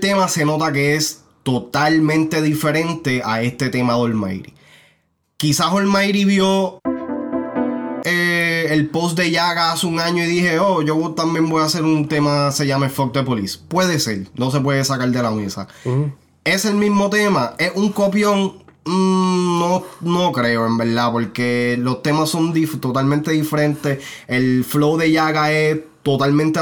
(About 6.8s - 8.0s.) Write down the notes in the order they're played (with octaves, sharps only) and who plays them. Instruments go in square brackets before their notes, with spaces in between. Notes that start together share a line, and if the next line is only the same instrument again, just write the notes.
[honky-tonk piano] C4 E4
E4
B3 D4
C4 E4
B3 D4